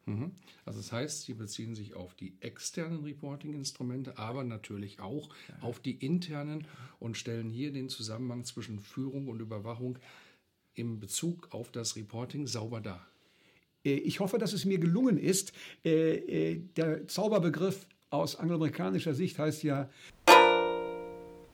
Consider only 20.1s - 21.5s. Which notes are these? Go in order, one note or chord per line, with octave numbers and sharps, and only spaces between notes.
F3 D4 A#4 B4